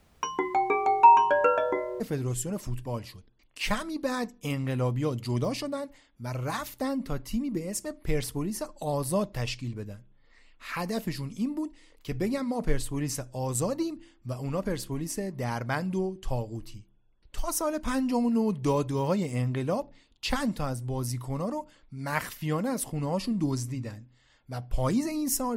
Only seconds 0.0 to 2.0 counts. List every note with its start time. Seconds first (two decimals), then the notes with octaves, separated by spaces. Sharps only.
0.23 C6
0.39 F#4
0.55 G5
0.70 G#4
0.86 G5
1.03 A#5
1.17 C6
1.31 D5
1.44 B4
1.58 D#5
1.72 F#4